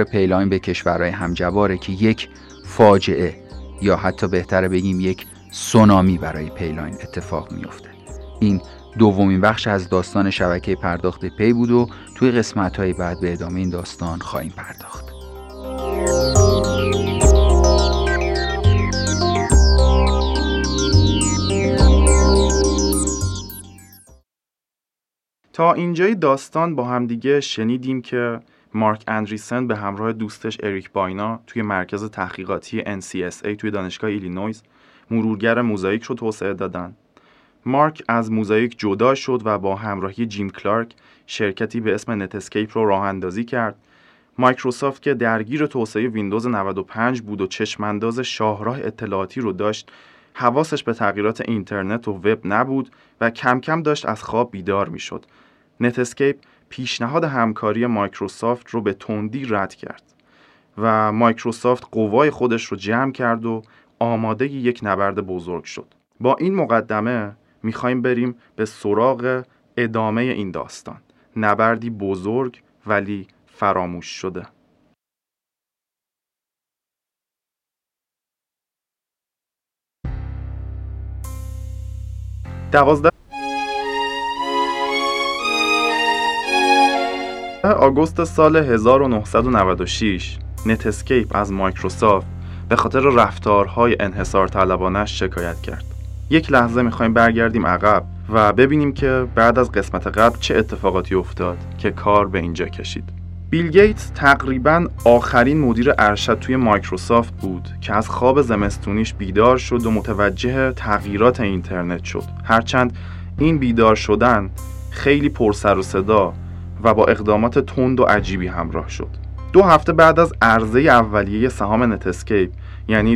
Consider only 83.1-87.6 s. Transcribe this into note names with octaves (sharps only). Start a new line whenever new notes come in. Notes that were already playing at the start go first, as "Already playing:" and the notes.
C#4 G#4 G#5
A#5
C#4 F4 G#4 B5
C#6
A#3 D#4 G#4 D#6
A#5
A#3 C#4 F#4 G#5
F5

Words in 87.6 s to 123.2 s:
آگوست سال 1996 نتسکیپ از مایکروسافت به خاطر رفتارهای انحصار طلبانه‌ش شکایت کرد. یک لحظه می‌خوایم برگردیم عقب و ببینیم که بعد از قسمت قبل چه اتفاقاتی افتاد که کار به اینجا کشید. بیل گیتس تقریبا آخرین مدیر ارشد توی مایکروسافت بود که از خواب زمستونیش بیدار شد و متوجه تغییرات اینترنت شد. هرچند این بیدار شدن خیلی پرسر و صدا و با اقدامات تند و عجیبی همراه شد. دو هفته بعد از عرضه اولیه سهام نتسکیپ یعنی